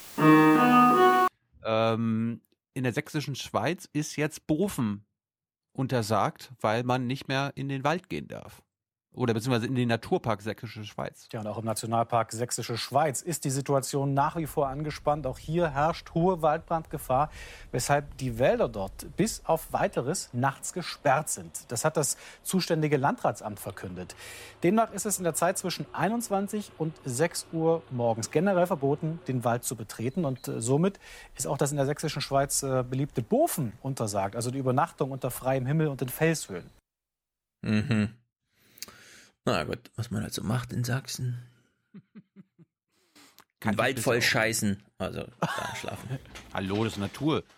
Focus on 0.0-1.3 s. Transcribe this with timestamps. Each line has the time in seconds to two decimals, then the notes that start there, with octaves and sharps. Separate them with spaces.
0.19 D#3
0.58 B3
0.94 F#4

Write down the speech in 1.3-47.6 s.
Ähm, in der sächsischen Schweiz ist jetzt Bofen untersagt, weil man nicht mehr in den Wald gehen darf oder beziehungsweise in den Naturpark Sächsische Schweiz. Ja, und auch im Nationalpark Sächsische Schweiz ist die Situation nach wie vor angespannt. Auch hier herrscht hohe Waldbrandgefahr, weshalb die Wälder dort bis auf weiteres nachts gesperrt sind. Das hat das zuständige Landratsamt verkündet. Demnach ist es in der Zeit zwischen 21 und 6 Uhr morgens generell verboten, den Wald zu betreten. Und äh, somit ist auch das in der Sächsischen Schweiz äh, beliebte Bofen untersagt, also die Übernachtung unter freiem Himmel und in Felshöhlen. Mhm. Na gut, was man halt so macht in Sachsen. Kann Wald voll scheißen. Also da schlafen. Hallo, das ist Natur.